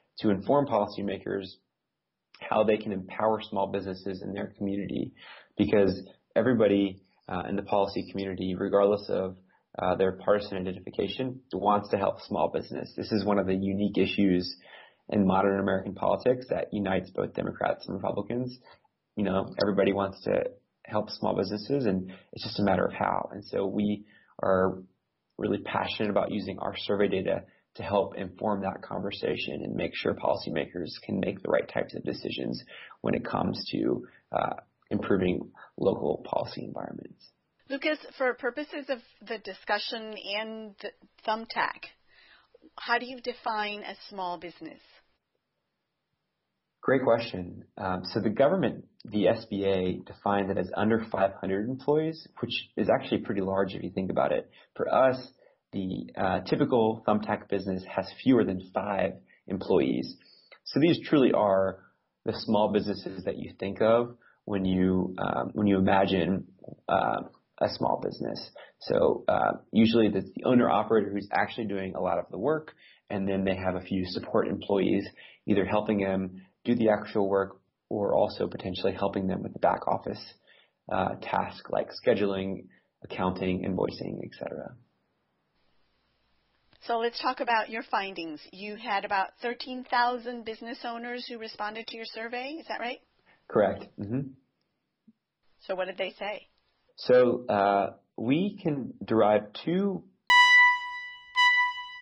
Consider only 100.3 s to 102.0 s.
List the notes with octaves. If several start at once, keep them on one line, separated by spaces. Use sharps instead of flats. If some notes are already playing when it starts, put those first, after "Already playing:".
Already playing: B5
B5